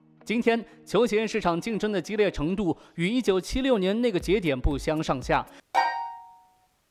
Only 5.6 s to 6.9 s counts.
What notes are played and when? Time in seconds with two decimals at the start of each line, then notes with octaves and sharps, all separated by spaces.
5.75 F#5 G5 A#5